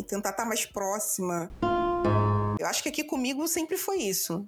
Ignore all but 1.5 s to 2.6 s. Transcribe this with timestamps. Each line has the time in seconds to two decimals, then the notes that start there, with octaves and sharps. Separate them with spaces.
1.62 F4
2.05 G#2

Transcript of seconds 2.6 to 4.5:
Eu acho que aqui comigo sempre foi isso.